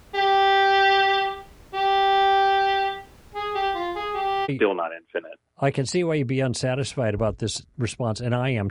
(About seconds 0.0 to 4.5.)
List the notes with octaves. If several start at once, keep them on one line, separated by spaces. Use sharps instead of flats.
G4
G4
G#4
G4
F4
G#4
G4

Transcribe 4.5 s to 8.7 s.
it's still not infinite. I can see why you'd be unsatisfied about this response, and I am